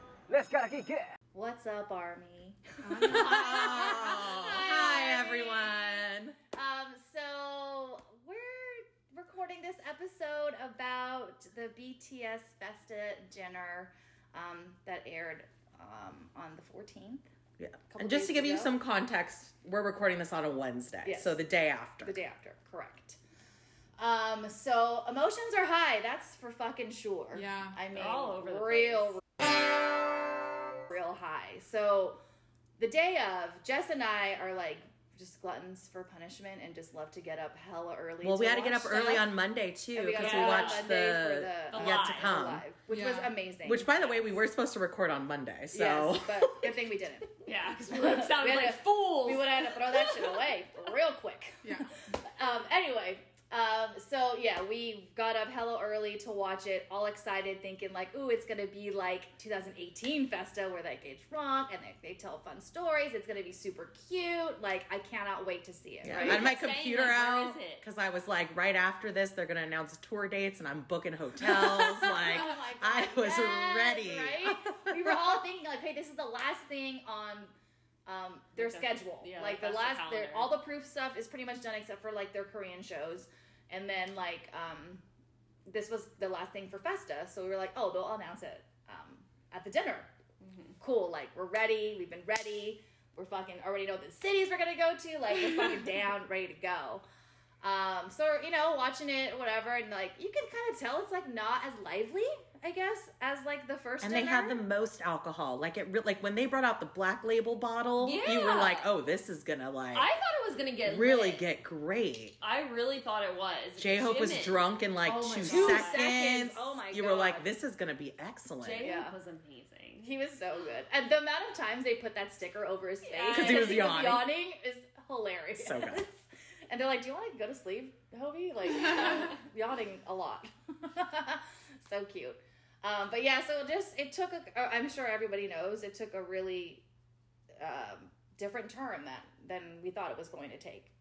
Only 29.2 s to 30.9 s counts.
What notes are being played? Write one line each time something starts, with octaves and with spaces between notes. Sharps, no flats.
C3 D4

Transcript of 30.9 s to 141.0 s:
real high. So the day of, Jess and I are like just gluttons for punishment and just love to get up hella early. well, we had to get watch up early on Monday too And we got because we watched Monday the, the Yet to Come, live, which Yeah. was amazing. which by the way we were supposed to record on Monday. So yes, but good thing we didn't. Yeah, because we would have sounded We had like to- fools. We would have had to throw that shit away real quick. Yeah. Um, anyway, um, so yeah, we got up hella early to watch it, all excited, thinking like, ooh, it's gonna be like 2018 Festa where they get drunk and they, they tell fun stories. It's gonna be super cute. Like, I cannot wait to see it. Yeah, right? I had my kept saying, computer out because I was like, right after this, they're gonna announce tour dates, and I'm booking hotels. like, Oh God, I was yes, ready. Right? we were all thinking like, hey, this is the last thing on um, their Like schedule. yeah, like the last, their, all the proof stuff is pretty much done except for like their Korean shows, and then like um, this was the last thing for Festa, so we were like, oh, they'll announce it um, at the dinner. Cool, like we're ready. We've been ready. We're fucking already know the cities we're gonna go to. Like we're fucking down, ready to go. Um, so you know, watching it, whatever, and like you can kind of tell it's like not as lively, I guess, as like the first. And they had the most alcohol. Like it, re- like when they brought out the black label bottle, you were like, "Oh, this is gonna like I thought it was gonna get really lit. get great." I really thought it was. J Hope was drunk in like Oh two, seconds. Seconds. Oh my You were like, "This is gonna be excellent." J Hope Yeah. was amazing. He was so good, and the amount of times they put that sticker over his face Yeah. 'Cause he was yawning. yawning is hilarious. So good. And they're like, "Do you want to go to sleep, Hobie?" Like yawning a lot. so cute. Um, but yeah, so just it took. A, uh, I'm sure everybody knows it took a really um, different turn that than we thought it was going to take.